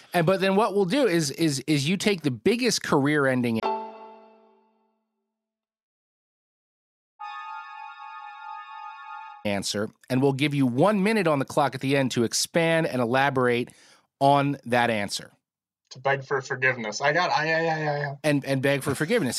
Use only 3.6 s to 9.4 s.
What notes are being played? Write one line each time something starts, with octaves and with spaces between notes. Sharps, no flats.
A3 G4 A5
G#5 A5 C#6 D#6 F6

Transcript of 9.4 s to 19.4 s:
answer and we'll give you 1 minute on the clock at the end to expand and elaborate on that answer. To beg for forgiveness. I got. I. I. I. I. And and beg for forgiveness.